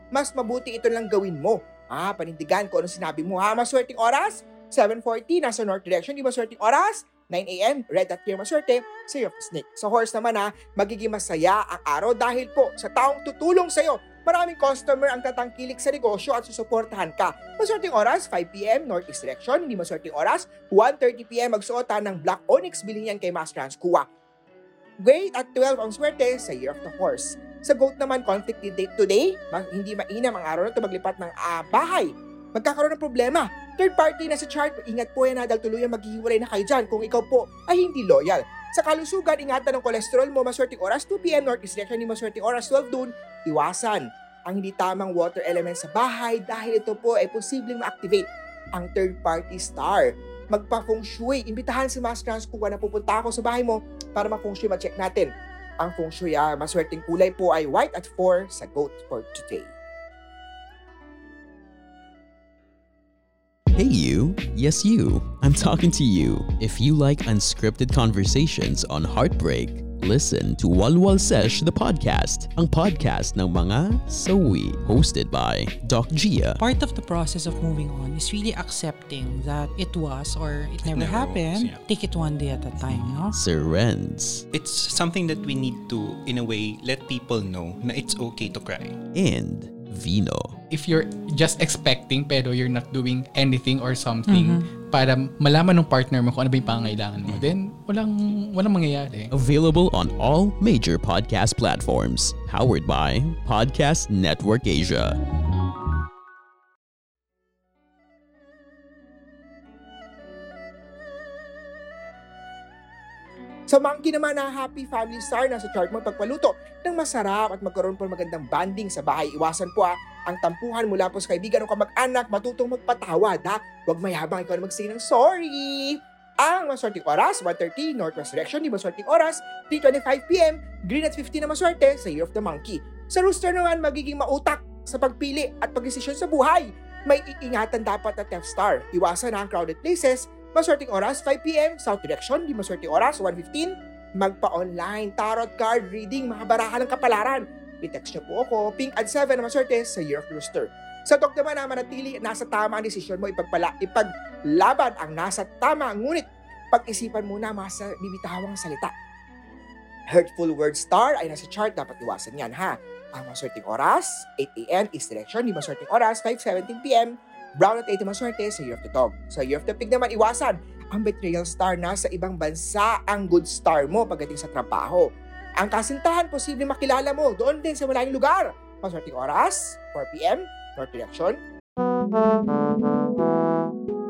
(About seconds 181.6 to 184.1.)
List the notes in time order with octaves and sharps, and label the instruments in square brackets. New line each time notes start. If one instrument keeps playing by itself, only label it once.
[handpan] F#3 [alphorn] B3
[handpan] G#3
[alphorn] A3
[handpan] G#3
B3
[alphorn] D3 [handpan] A3
[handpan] A3
B3
[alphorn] D3 [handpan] A3
[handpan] B3
[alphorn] E3 [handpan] F#4
[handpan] G#4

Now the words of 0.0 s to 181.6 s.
mas mabuti ito lang gawin mo. Ah, panindigan ko ano sinabi mo ha. Maswerteng oras, 7.40, nasa north direction. Di maswerteng oras, 9 a.m., red at clear maswerte, sa of snake. Sa horse naman ha, magiging masaya ang araw dahil po sa taong tutulong sa'yo. Maraming customer ang tatangkilik sa negosyo at susuportahan ka. Maswerteng oras, 5pm, northeast direction. Hindi maswerteng oras, 1.30pm, magsuotan ng Black Onyx. Bilhin yan kay Mas Transkuha. Great at 12 ang swerte sa Year of the Horse. Sa GOAT naman, conflict date today, hindi mainam ang araw na ito maglipat ng uh, bahay. Magkakaroon ng problema. Third party na sa chart, ingat po yan ha dahil tuluyan maghihiwalay na kayo dyan kung ikaw po ay hindi loyal. Sa kalusugan, ingatan ng kolesterol mo, maswerteng oras 2pm, northeast direction ni maswerteng oras 12 dun, iwasan ang hindi tamang water element sa bahay dahil ito po ay posibleng ma-activate ang third party star. Magpa-feng shui, imbitahan si Master Hans kung na pupunta ako sa bahay mo para ma-feng shui ma-check natin ang feng shui, ah, maswerteng kulay po ay white at 4 sa goat for today. Hey you, yes you, I'm talking to you. If you like unscripted conversations on heartbreak, Listen to Walwal Sesh the podcast, ang podcast ng mga sawi, hosted by Doc Gia. Part of the process of moving on is really accepting that it was or it never, never happened. was, yeah. Take it one day at a time, no? Sir Renz It's something that we need to, in a way, let people know na it's okay to cry. and Vino. If you're just expecting pero you're not doing anything or something para malaman ng partner mo kung ano ba yung pangangailangan mo, then walang, walang mangyayari. Available on all major podcast platforms. Powered by Podcast Network Asia. Sa monkey naman na happy family star na sa chart mo pagpaluto ng masarap at magkaroon po ng magandang banding sa bahay. Iwasan po ha, ang tampuhan mula po sa kaibigan o kamag-anak, matutong magpatawad ha. Huwag mayabang ikaw na mag-say ng sorry. Ang maswerteng oras, 1.30, Northwest Direction, di maswerteng oras, 3.25pm, green at 15 na maswerte sa Year of the Monkey. Sa rooster naman, magiging mautak sa pagpili at pagdesisyon sa buhay. May iingatan dapat na Death Star. Iwasan ang crowded places, maswerteng oras, 5pm, South Direction, di maswerteng oras, 1.15, magpa-online, tarot card reading, mga barahan ng kapalaran. I-text niyo po ako, pink at 7 na maswerte sa Year of Rooster. Sa dog naman na manatili nasa tama ang desisyon mo, ipagpala, ipaglaban ang nasa tama, ngunit pag-isipan muna mga sa bibitawang salita. hurtful word star ay nasa chart, dapat iwasan yan ha. Ang maswerteng oras, 8 a.m. is direction, di maswerteng oras, 5.17 p.m. Brown at 80 maswerte sa Year of the Dog. Sa Year of the Pig naman, iwasan. Ang betrayal star na sa ibang bansa ang good star mo pagdating sa trabaho. Ang kasintahan, posible makilala mo doon din sa malayong lugar. Maswerteng oras, 4 p.m. North direction.